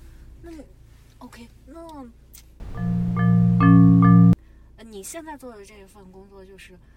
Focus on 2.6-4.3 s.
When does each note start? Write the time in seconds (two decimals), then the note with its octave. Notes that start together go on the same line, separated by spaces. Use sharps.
2.75 A#2 F3
3.17 A#2 F3
3.60 A#2 F3 C#4
4.03 A#2 F3